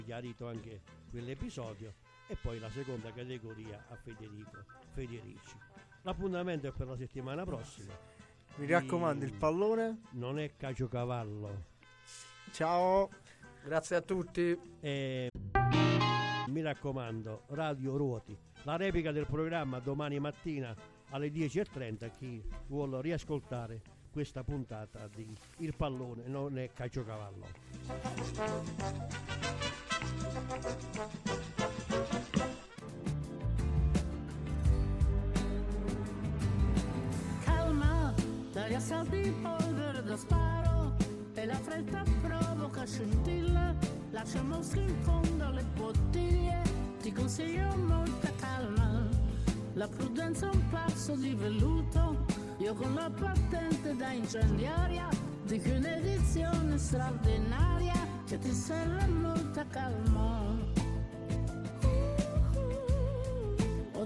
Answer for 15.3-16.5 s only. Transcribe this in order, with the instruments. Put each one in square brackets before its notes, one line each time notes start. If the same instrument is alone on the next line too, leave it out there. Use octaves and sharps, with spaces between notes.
[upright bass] G2
[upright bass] B2 [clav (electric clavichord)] G4
[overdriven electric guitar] F3 D5 [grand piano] D#4
[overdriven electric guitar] G#4 [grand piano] C6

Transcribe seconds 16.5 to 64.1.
mi raccomando, Radio Ruoti, la replica del programma domani mattina alle 10.30 chi vuole riascoltare questa puntata di Il pallone non è calciocavallo. calma dagli assalti polvere da sparo e la fretta provoca scintille lascia mosche in fondo alle bottiglie ti consiglio molta calma. La prudenza è un passo di velluto io con la patente da incendiaria dico un'edizione straordinaria che ti serve molta calma. O